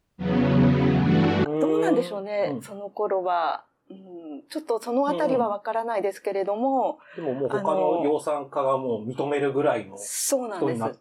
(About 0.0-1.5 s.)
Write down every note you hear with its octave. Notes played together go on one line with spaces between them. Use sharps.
E2 C#3 F#3 B3
G2 E3 A3 D4 F#4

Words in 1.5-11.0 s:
うんどうなんでしょうね、うんその頃は。うん、ちょっとそのあたりはわからないですけれども、じ。でももう他の養蚕家がもう認めるぐらいのそうなんで人になっす。